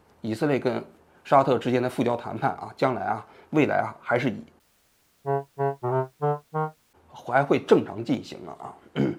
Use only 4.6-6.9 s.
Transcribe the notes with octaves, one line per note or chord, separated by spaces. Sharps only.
C#3
C#3
B2
C3
D3
D#3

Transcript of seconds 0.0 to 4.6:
以色列跟沙特之间的复交谈判啊，将来啊，未来啊，还是以